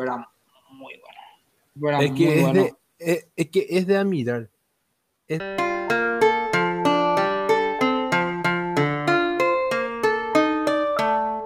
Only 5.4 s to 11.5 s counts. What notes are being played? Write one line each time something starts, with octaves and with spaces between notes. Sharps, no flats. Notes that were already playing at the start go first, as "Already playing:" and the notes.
Already playing: G3
F4
A#3
A4
F3
D4
G3
A4
C4
F3
F3
D3
F4
C5
A#3
A4
D#4
D5
A3